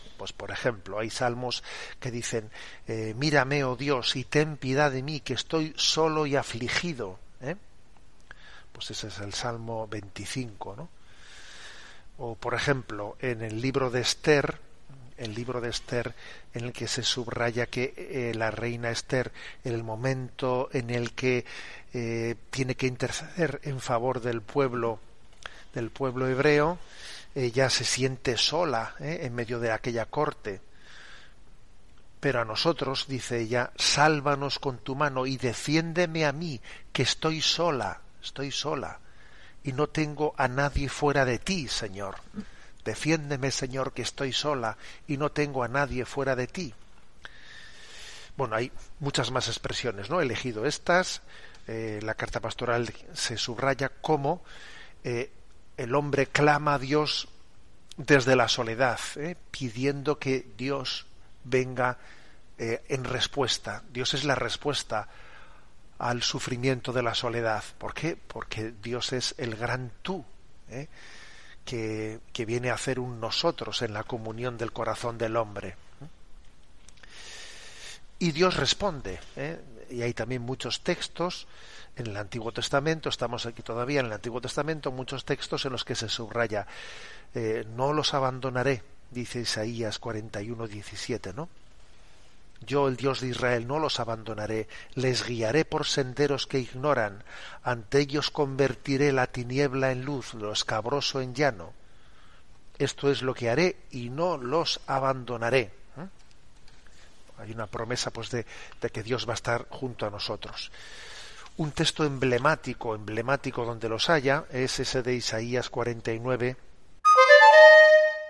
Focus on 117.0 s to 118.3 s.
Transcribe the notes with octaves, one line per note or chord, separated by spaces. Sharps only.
D#6
C5
D5
A5
D#5